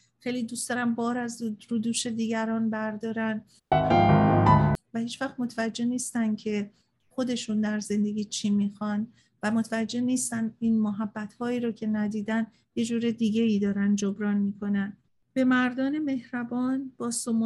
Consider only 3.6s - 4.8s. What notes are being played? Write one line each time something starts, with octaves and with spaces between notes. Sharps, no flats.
G#1 E5 F#5
G#2 F3 F5 G5
G#1
G#2 F3
D2 A5 B5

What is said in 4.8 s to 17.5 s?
و هیچ وقت متوجه نیستن که خودشون در زندگی چی می‌خوان و متوجه نیستن این محبت هایی رو که ندیدن یه جور دیگه ای دارن جبران می‌کنن به مردان مهربان با,